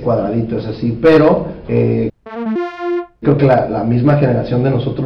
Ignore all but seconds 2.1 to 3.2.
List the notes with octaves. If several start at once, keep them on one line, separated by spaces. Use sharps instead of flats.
A3
A#3
A3
F4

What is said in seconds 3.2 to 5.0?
creo que la, la, misma generación de nosotros